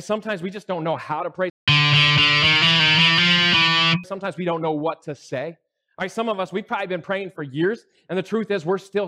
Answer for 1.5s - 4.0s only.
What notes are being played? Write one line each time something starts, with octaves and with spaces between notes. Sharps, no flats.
D3
D3
D3
D#3
E3
D#3
E3
F3
E3